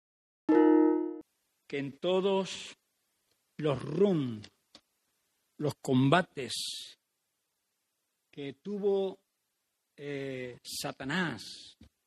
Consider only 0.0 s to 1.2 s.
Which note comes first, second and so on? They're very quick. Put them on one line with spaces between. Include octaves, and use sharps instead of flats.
D#4 A#4 F4